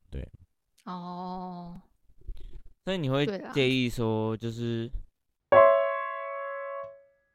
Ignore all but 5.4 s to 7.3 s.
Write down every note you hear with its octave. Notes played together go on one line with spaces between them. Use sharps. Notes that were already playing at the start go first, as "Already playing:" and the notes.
C#5 E5 C6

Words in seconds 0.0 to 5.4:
对，哦，所以你会介意说，就是